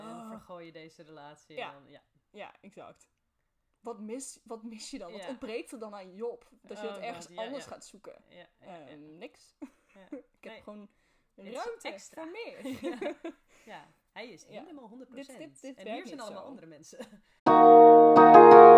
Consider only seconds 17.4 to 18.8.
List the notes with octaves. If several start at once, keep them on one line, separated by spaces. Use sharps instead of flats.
D#3 A#3 D#4 F#4
D#3 A#3 D#4 F#4
F4 G#4
F#4 A#4